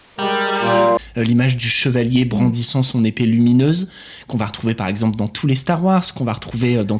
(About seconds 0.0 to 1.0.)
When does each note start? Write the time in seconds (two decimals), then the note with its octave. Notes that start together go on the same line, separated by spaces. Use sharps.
0.19 G3 G#3 A#4
0.61 A#2 F4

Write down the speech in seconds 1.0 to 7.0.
Euh, L'image du chevalier brandissant son épée lumineuse, qu'on va retrouver par exemple dans tous les Star Wars, qu'on va retrouver euh, dans